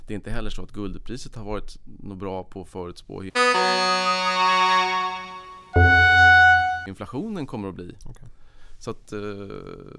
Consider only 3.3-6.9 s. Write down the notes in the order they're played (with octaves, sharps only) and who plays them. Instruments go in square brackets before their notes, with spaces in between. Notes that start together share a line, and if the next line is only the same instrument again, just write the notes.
[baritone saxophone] B3 [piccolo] D#6
[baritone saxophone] F#3
[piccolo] C#6
[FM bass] F2 [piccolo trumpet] F#5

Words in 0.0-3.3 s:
Det är inte heller så att guldpriset har varit något bra på att förutspå hur